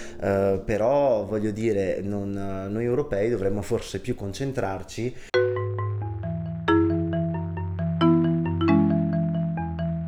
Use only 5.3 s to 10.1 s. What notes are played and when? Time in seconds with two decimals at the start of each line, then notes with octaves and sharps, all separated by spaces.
5.34 G#2 F#4 B4
5.57 G#2
5.79 G#2
6.02 E2
6.23 E3
6.46 E3
6.68 F#2 E4 G#4
6.90 E3
7.13 E3
7.34 F#2
7.57 F#2
7.79 E3
8.01 E3 B3 E4
8.24 E3
8.46 F#2
8.61 E4
8.68 E3 G#3 C#4
8.91 E3
9.13 E3
9.35 E3
9.57 E2
9.79 E3